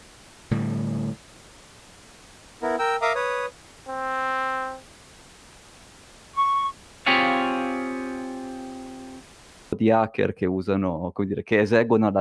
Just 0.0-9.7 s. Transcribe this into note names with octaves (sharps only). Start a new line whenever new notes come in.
A2 D3 G3
B3 E4 A#4
A#4 G5 E6
A#4 E5 F5 A#5 D6 D#6
B4 C#5 D#6
C4
C#6
C4 F4 G4 G#4 C#5 F5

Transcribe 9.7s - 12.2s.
di hacker che usano, come dire, che eseguono alla